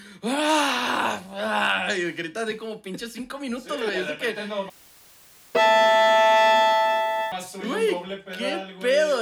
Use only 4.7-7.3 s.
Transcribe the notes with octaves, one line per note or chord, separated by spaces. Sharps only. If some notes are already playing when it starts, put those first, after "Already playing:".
E5 A5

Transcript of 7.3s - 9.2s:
Güey, ¿qué pedo?